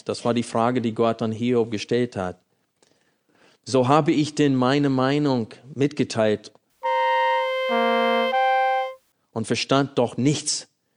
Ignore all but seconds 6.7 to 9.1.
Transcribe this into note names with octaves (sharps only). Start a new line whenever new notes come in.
C5 A#5
A#3
C5 G5